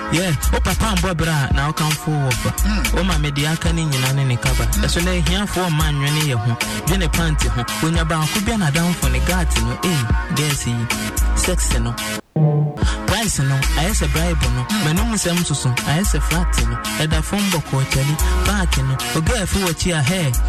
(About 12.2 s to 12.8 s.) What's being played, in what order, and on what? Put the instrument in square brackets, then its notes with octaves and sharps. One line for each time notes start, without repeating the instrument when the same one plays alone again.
[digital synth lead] D#3
D3